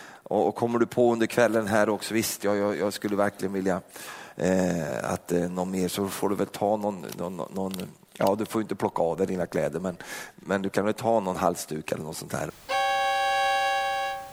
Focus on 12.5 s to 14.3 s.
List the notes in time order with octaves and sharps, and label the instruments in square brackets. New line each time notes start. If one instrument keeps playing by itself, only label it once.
[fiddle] C#5 G5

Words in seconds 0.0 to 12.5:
Och, och kommer du på under kvällen här också, visst jag, jag, jag skulle verkligen vilja eh, att eh, någon mer så får du väl ta någon, någon, någon Ja, du får inte plocka av dig dina kläder, men, men du kan väl ta någon halsduk eller något sånt där.